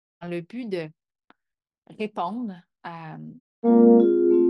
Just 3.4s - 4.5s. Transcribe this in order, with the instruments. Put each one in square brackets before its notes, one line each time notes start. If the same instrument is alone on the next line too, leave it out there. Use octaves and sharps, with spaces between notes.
[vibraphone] G#3 C4 F4 A#4 D5 [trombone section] A#3
[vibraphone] C4 F4 G#4
A3 C4 F4